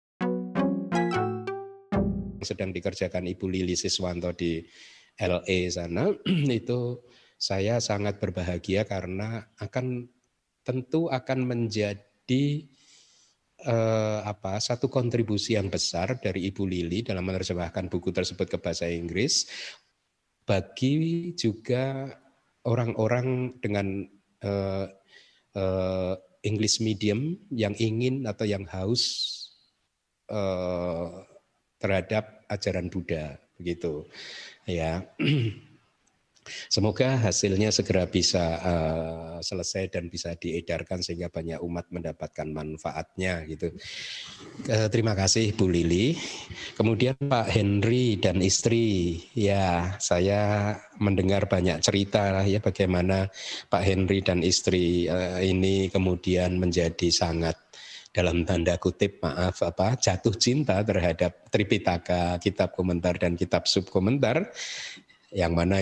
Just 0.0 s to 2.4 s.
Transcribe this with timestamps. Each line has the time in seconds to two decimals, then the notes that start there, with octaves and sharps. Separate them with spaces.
0.21 F#3 B3
0.55 F3 G3 C4 C#4
0.92 F3 A#3 F4 G#5 B6
1.11 A2 F#4 G5 E6
1.47 G4
1.92 A1 F2 B2 F3 G3 G#3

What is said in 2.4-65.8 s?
sedang dikerjakan Ibu Lili Siswanto di LA sana itu saya sangat berbahagia karena akan tentu akan menjadi eh, apa satu kontribusi yang besar dari Ibu Lili dalam menerjemahkan buku tersebut ke bahasa Inggris bagi juga orang-orang dengan eh, eh, English medium yang ingin atau yang haus uh, terhadap ajaran Buddha begitu. Ya Semoga hasilnya segera bisa uh, selesai dan bisa diedarkan sehingga banyak umat mendapatkan manfaatnya gitu. Uh, terima kasih Bu Lili. Kemudian Pak Henry dan istri, ya saya mendengar banyak cerita ya bagaimana Pak Henry dan istri uh, ini kemudian menjadi sangat dalam tanda kutip maaf apa jatuh cinta terhadap Tripitaka, kitab komentar dan kitab subkomentar yang mana